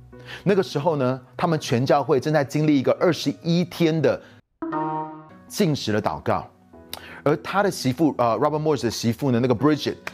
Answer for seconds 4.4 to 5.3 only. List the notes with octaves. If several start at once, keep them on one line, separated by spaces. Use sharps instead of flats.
E4
D#3 D#4 F4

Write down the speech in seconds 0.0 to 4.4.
那个时候呢，他们全教会正在经历一个二十一天的